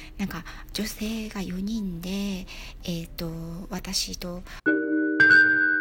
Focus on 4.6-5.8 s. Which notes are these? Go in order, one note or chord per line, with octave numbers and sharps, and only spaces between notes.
D#4 G4 A#4 D5 F#6
G6
F#6